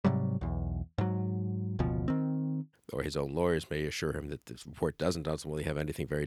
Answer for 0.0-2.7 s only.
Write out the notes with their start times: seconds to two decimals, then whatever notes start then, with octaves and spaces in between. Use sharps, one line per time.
0.05 G#2 C3 F#3 G3
0.41 B1 E2
0.98 G#2 F#3
1.79 F#1 D2 B2 F3
2.08 D#3 C4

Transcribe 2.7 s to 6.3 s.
Or his own lawyers may assure him that the report doesn't ultimately have anything very